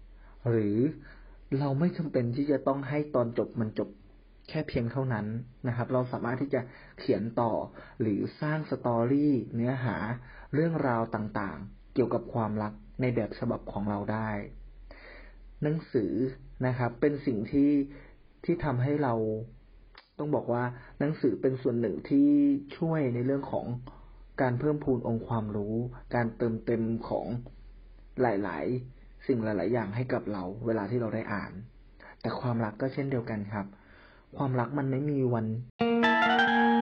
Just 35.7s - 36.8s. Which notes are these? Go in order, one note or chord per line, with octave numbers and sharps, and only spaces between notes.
A#3
E4 A5
F5
A#3 F#5
G5
A#3 G#5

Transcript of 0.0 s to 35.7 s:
หรือเราไม่จำเป็นที่จะต้องให้ตอนจบมันจบแค่เพียงเท่านั้นนะครับ เราสามารถที่จะเขียนต่อหรือสร้างสตอรี่เนื้อหาเรื่องราวต่างๆ เกี่ยวกับความรักในแบบฉบับของเราได้หนังสือนะครับ เป็นสิ่งที่ที่ทำให้เราต้องบอกว่าหนังสือเป็นส่วนหนึ่งที่ช่วยในเรื่องของการเพิ่มพูนองค์ความรู้การเติมเต็มของหลายๆ สิ่งหลาย ๆ อย่างให้กับเรา เวลาที่เราได้อ่านแต่ความรักก็เช่นเดียวกันครับความรักมันไม่มีวัน